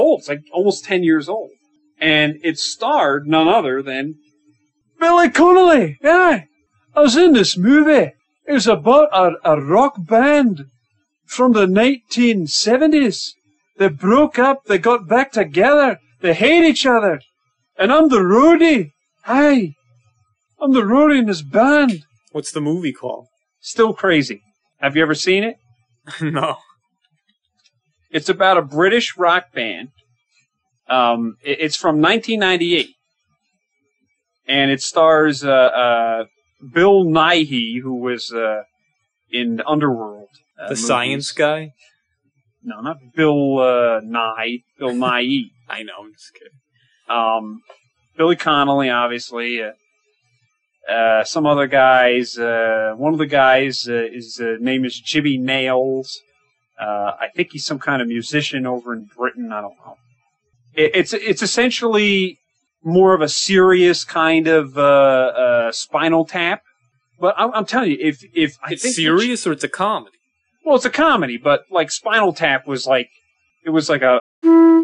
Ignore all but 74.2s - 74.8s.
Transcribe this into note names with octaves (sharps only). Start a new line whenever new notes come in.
E4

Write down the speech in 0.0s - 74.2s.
old. It's like almost 10 years old. And it starred none other than Billy Connolly. Yeah. I was in this movie. It was about a, a rock band from the 1970s. They broke up. They got back together. They hate each other. And I'm the roadie. Hi. I'm the roadie in this band. What's the movie called? Still crazy. Have you ever seen it? no. It's about a British rock band. Um, it- it's from 1998, and it stars uh, uh, Bill Nighy, who was uh, in Underworld. uh, The movies. science guy? No, not Bill uh, Nye. Bill Nighy. I know, I'm just kidding. Um, Billy Connolly, obviously. Uh, uh, some other guys. Uh, one of the guys uh, his uh, name is Jimmy Nails. Uh, I think he's some kind of musician over in Britain. I don't know. It, it's it's essentially more of a serious kind of uh, uh, Spinal Tap. But I'm, I'm telling you, if if I It's think serious or it's a comedy? well, it's a comedy, but like Spinal Tap was like it was like a